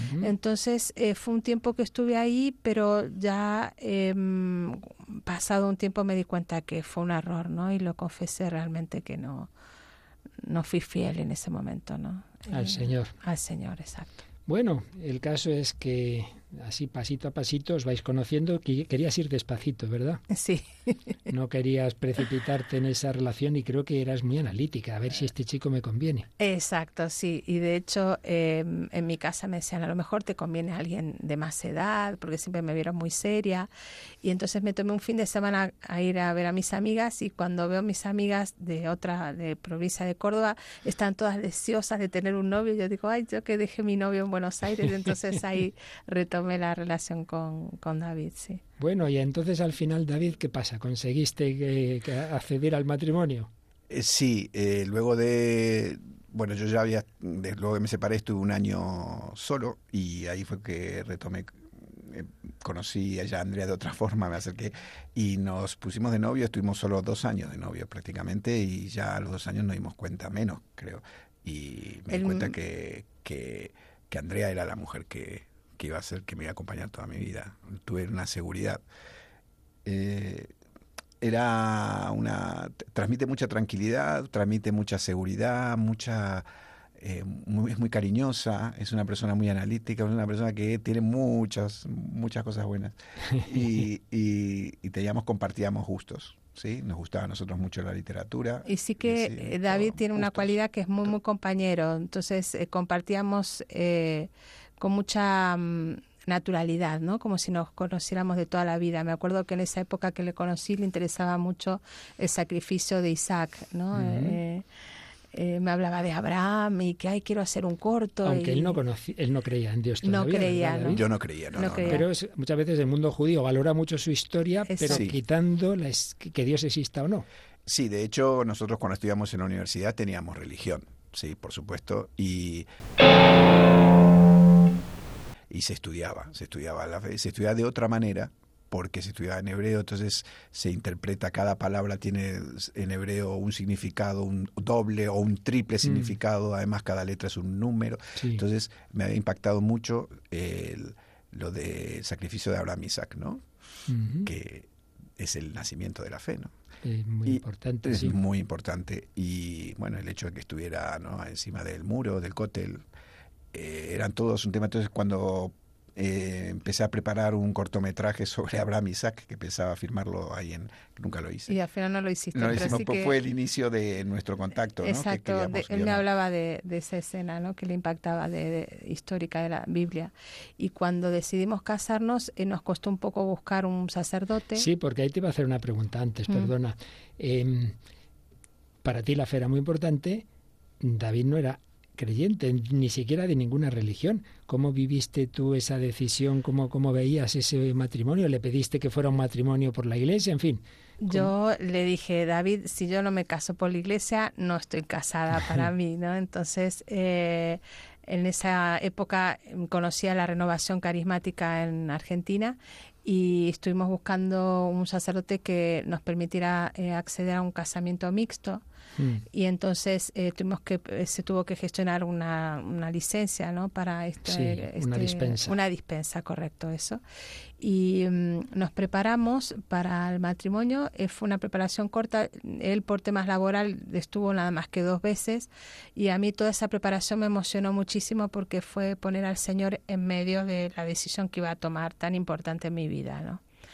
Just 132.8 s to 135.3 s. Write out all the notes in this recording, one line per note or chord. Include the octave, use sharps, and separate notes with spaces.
F3 C4 A4 C#5